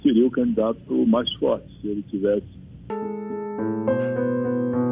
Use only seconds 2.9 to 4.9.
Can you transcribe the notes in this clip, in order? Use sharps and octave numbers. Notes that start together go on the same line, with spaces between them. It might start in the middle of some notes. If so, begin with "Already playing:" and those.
Already playing: G#3 A4
G#3
G#3
A2
B2 C5
B3
B3
B2